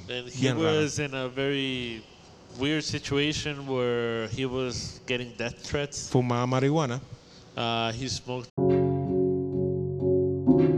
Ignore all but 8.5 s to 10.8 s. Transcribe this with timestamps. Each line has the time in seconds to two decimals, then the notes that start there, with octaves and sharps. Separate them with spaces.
8.57 F#2 C#3 F#3 C#4 F#4
9.05 F#2 C#3 F#3 C#4 F#4
9.52 F#2 C#3 F#3 C#4 F#4
9.99 F#2 C#3 F#3 C#4 F#4
10.47 C3 D#3 F#3 C#4 F4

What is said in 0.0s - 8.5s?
And he Bien raro. was in a very weird situation where he was getting death threats. Fumaba marihuana Uh, he smoked